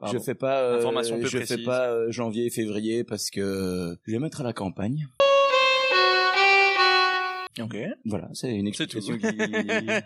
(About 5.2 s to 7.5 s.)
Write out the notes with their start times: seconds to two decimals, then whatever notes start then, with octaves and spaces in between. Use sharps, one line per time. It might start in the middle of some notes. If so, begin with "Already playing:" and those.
Already playing: C#5
5.51 C5
5.93 F#4
6.35 G4
6.77 F#4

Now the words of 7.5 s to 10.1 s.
Ok. Voilà, c'est une explication qui,